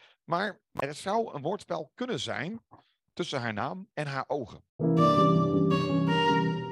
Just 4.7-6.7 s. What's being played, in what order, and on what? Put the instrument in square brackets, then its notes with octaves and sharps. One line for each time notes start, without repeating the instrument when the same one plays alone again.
[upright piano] E3 A#3 C#4 E4
[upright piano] G2 [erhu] D5
[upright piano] E3 G3 C#4 G4
G2
E3 G3 C#4 G4
[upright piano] G2 [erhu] C#5
[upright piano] E3 G3 C#4 G4
[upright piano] G2 [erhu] A#4
[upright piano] E3 G3 C#4 G4
B2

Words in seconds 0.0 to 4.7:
Maar er zou een woordspel kunnen zijn tussen haar naam en haar ogen.